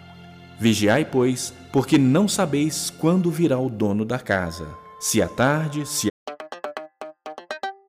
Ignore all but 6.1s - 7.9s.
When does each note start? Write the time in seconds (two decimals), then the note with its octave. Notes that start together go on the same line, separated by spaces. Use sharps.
6.27 D3
6.40 D#3
6.52 F3
6.64 D3
6.77 D#3
7.01 D#3
7.26 D#3
7.38 F3
7.51 D#4
7.63 G4